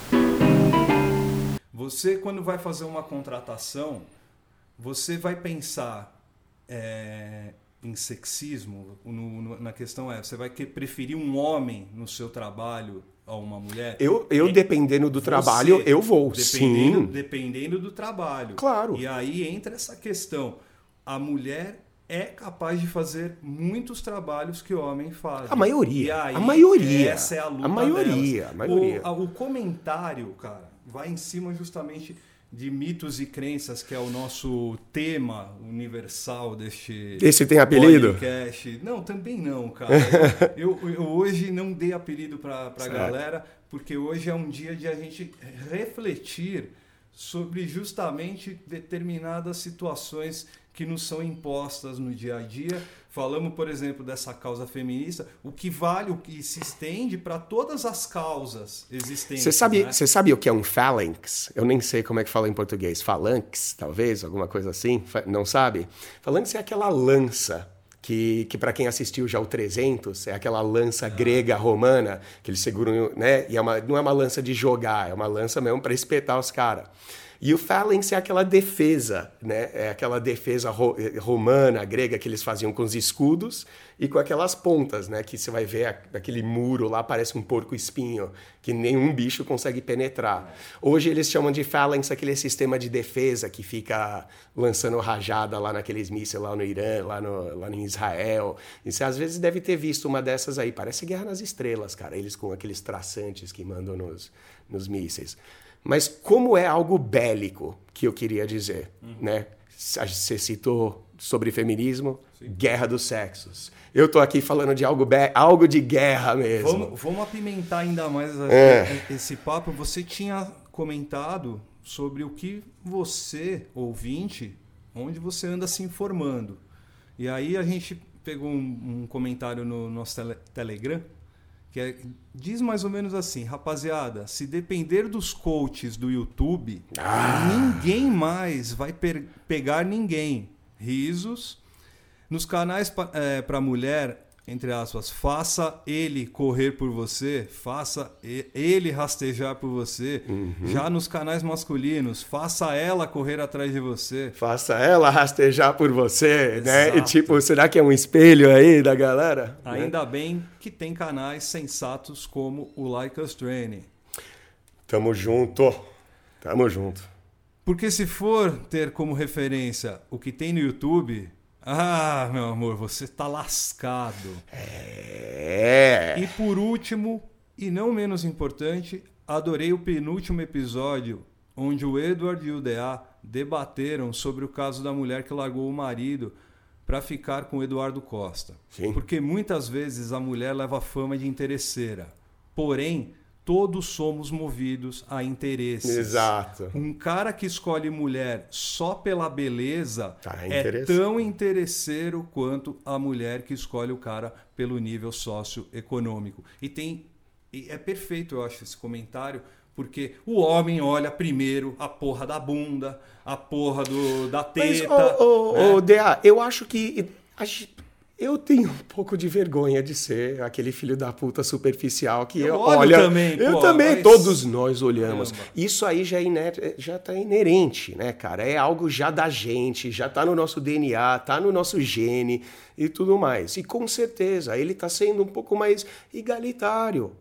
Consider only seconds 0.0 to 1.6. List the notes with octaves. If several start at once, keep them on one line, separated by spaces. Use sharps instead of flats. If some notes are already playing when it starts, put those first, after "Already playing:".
B3 E4 G4 B4 C#5
C3 D#3 G3 C4 C#4 D#4
D2 A#3 E4 B5
C#2 D4 G4 F5 G#5 A5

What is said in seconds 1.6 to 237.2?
você quando vai fazer uma contratação, você vai pensar é, em sexismo. no- no- na questão é, você vai que- preferir um homem no seu trabalho a uma mulher? Eu, eu É- dependendo do você, trabalho, eu vou. Dependendo, Sim. dependendo do trabalho. Claro. E aí entra essa questão. A mulher é capaz de fazer muitos trabalhos que o homem faz. A maioria, aí, a maioria, Essa é a luta a maioria, delas. a maioria. O, o comentário, cara, vai em cima justamente de mitos e crenças, que é o nosso tema universal deste Esse tem apelido? podcast. Não, também não, cara. Eu, eu hoje não dei apelido para a galera, porque hoje é um dia de a gente refletir sobre justamente determinadas situações que nos são impostas no dia a dia. Falamos, por exemplo, dessa causa feminista, o que vale, o que se estende para todas as causas existentes. Você sabe, né? sabe o que é um phalanx? Eu nem sei como é que fala em português. Phalanx, talvez, alguma coisa assim? Não sabe? Phalanx é aquela lança que, que para quem assistiu já o 300, é aquela lança grega romana que eles seguram, né? E é uma, não é uma lança de jogar, é uma lança mesmo para espetar os caras. E o phalanx é aquela defesa, né? É aquela defesa ro- eh, romana, grega, que eles faziam com os escudos e com aquelas pontas, né? Que você vai ver aquele muro lá, parece um porco-espinho, que nenhum bicho consegue penetrar. Hoje eles chamam de phalanx aquele sistema de defesa que fica lançando rajada lá naqueles mísseis lá no Irã, lá, no, lá em Israel. E você às vezes deve ter visto uma dessas aí. Parece Guerra nas Estrelas, cara. Eles com aqueles traçantes que mandam nos, nos mísseis. Mas como é algo bélico que eu queria dizer, né? Você citou sobre feminismo, guerra dos sexos. Eu tô aqui falando de algo, algo de guerra mesmo. Vamos, vamos apimentar ainda mais É. esse papo. Você tinha comentado sobre o que você, ouvinte, onde você anda se informando. E aí a gente pegou um, um comentário no nosso tele- Telegram que é- diz mais ou menos assim, rapaziada, se depender dos coaches do YouTube, ninguém mais vai pegar ninguém. Risos. Nos canais para mulher, entre aspas, faça ele correr por você, faça ele rastejar por você. Já nos canais masculinos, faça ela correr atrás de você. Faça ela rastejar por você, né? E Exato. tipo, será que é um espelho aí da galera? Né? Ainda bem que tem canais sensatos como o Like Us Training. Tamo junto. Tamo junto. Porque se for ter como referência o que tem no YouTube, ah, meu amor, você tá lascado. É. E por último, e não menos importante, adorei o penúltimo episódio onde o Edward e o DA debateram sobre o caso da mulher que largou o marido para ficar com o Eduardo Costa. Sim. Porque muitas vezes a mulher leva fama de interesseira. Porém, todos somos movidos a interesses. Exato. Um cara que escolhe mulher só pela beleza Tá, é é tão interesseiro quanto a mulher que escolhe o cara pelo nível socioeconômico. E tem e é perfeito, eu acho, esse comentário, porque o homem olha primeiro a porra da bunda, a porra do, da Mas, teta. ô, ô, né? ô, DA, eu acho que. Eu tenho um pouco de vergonha de ser aquele filho da puta superficial que Eu eu, olho também, eu pô, também, mas- todos nós olhamos. Caramba. Isso aí já, é iner... já tá inerente, né, cara? É algo já da gente, já tá no nosso DNA, tá no nosso gene e tudo mais. E com certeza, ele tá sendo um pouco mais igualitário,